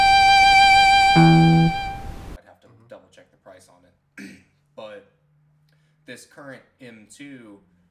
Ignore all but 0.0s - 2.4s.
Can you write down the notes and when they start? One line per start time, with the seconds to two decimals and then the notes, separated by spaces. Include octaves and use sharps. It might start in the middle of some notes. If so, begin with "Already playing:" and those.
Already playing: G5
1.16 E2 E3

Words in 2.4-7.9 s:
I'd have to mm-hmm. double check the price on it. but this current M2